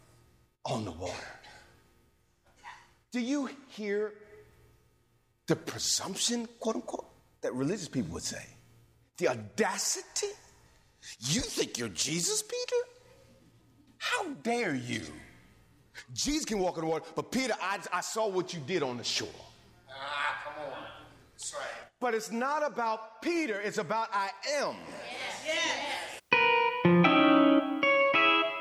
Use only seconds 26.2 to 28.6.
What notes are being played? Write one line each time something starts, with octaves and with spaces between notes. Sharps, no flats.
A#4 B4
F3
C#4 D#4 E4 E5 G5
C#5
E4 G#4 E5